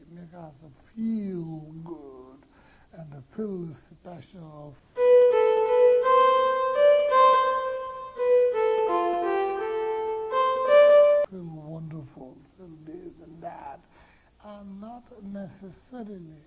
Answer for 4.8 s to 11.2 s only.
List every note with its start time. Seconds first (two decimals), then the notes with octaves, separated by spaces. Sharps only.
4.97 B4
5.32 A4
5.68 B4
6.03 C5
6.75 D5
7.10 C5
8.17 B4
8.53 A4
8.89 F4
9.24 G4
9.59 A4
10.31 C5
10.67 D5